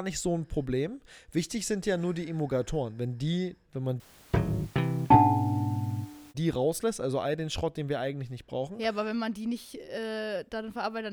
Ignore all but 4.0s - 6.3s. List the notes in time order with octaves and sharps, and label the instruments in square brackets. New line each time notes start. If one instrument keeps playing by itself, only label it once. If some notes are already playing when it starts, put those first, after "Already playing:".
[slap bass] D1 G#1 F#3
C3 E3
[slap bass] G#2 B2 C#4 [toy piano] D4 F#5 A5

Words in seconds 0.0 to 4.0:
nicht so ein Problem. Wichtig sind ja nur die Emulgatoren. Wenn die, wenn man